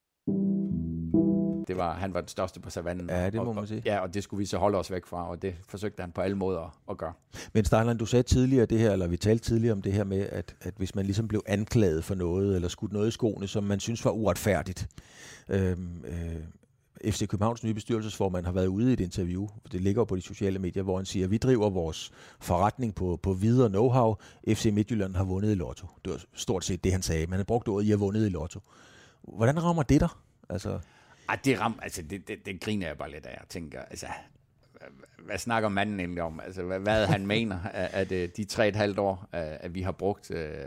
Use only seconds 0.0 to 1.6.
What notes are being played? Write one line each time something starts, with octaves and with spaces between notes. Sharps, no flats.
E3 G3 E4
E2
E3 G3 E4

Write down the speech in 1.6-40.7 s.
Det var, han var den største på savannen. Ja, det må man sige. Ja, og det skulle vi så holde os væk fra, og det forsøgte han på alle måder at gøre. Men Steinlein, du sagde tidligere det her, eller vi talte tidligere om det her med, at, at hvis man ligesom blev anklaget for noget, eller skudt noget i skoene, som man synes var uretfærdigt. Øhm, øh, FC Københavns nye bestyrelsesformand har været ude i et interview, det ligger på de sociale medier, hvor han siger, at vi driver vores forretning på, på videre know-how. FC Midtjylland har vundet i lotto. Det var stort set det, han sagde. Man har brugt ordet, I har vundet i lotto. Hvordan rammer det dig? Altså... Ej, det, ram, altså, det, det, det griner jeg bare lidt af. Jeg tænker, altså, hvad snakker manden egentlig om? Altså, hvad, hvad han mener, at, at øh, de tre et halvt år, at vi har brugt uh,